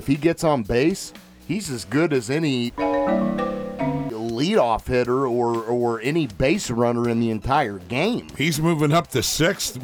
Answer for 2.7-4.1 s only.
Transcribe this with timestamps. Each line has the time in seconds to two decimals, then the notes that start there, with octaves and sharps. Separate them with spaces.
2.78 D4 A#4 C#5 E5 F5 G#5
2.94 C#5
3.07 G3 A#3 E4 D5
3.21 E3
3.38 B4 C5 G5 D6
3.79 D3 C4 C#4 E5 F5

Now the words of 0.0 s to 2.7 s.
if he gets on base, he's as good as any